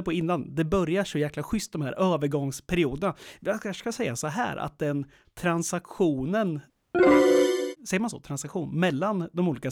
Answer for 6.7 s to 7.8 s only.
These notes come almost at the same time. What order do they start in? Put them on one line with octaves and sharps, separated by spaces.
F4 F#4 C5 D4 B4